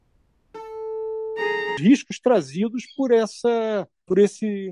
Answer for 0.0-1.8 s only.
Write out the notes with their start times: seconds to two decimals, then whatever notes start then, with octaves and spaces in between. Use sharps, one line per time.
0.54 A4
1.38 G#4 A#5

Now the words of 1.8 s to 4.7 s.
riscos trazidos por essa por esse